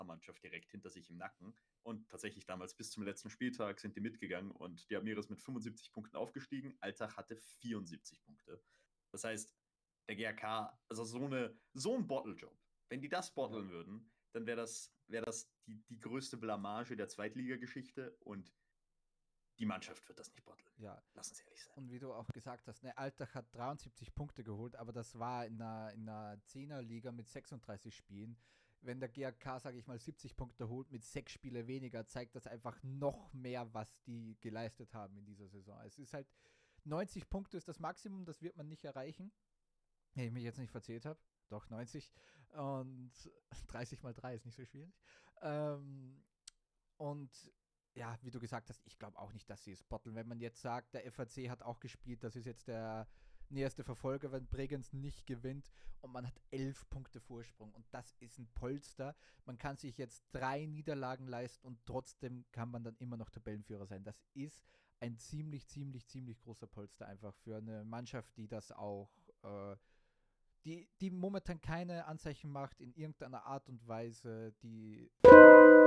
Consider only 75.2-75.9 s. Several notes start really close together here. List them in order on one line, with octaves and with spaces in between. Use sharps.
B4 C5 D#4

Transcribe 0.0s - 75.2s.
Mannschaft direkt hinter sich im Nacken. Und tatsächlich damals bis zum letzten Spieltag sind die mitgegangen und die Admira ist mit 75 Punkten aufgestiegen. Altach hatte 74 Punkte. Das heißt, der GRK, also so, eine, so ein Bottle-Job, wenn die das botteln würden, dann wäre das, wär das die, die größte Blamage der Zweitligageschichte und die Mannschaft wird das nicht botteln. Ja. Lass uns ehrlich sein. Und wie du auch gesagt hast, ne, Alltag hat 73 Punkte geholt, aber das war in einer, in einer 10er-Liga mit 36 Spielen. Wenn der GAK, sage ich mal, 70 Punkte holt mit sechs Spiele weniger, zeigt das einfach noch mehr, was die geleistet haben in dieser Saison. Es ist halt 90 Punkte ist das Maximum, das wird man nicht erreichen. Wenn ich mich jetzt nicht verzählt habe. Doch, 90. Und 30 mal 3 ist nicht so schwierig. Ähm, und ja, wie du gesagt hast, ich glaube auch nicht, dass sie es botteln. Wenn man jetzt sagt, der FAC hat auch gespielt, das ist jetzt der nächste Verfolger, wenn Bregenz nicht gewinnt und man hat elf Punkte Vorsprung und das ist ein Polster. Man kann sich jetzt drei Niederlagen leisten und trotzdem kann man dann immer noch Tabellenführer sein. Das ist ein ziemlich, ziemlich, ziemlich großer Polster einfach für eine Mannschaft, die das auch, äh, die, die momentan keine Anzeichen macht, in irgendeiner Art und Weise die,